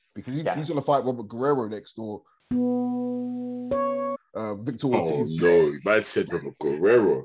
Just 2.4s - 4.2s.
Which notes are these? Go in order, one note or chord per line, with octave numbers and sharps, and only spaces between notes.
B3
C#5